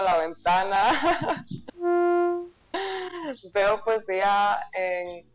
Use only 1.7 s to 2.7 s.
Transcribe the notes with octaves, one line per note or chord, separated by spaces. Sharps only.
F4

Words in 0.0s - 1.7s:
la ventana,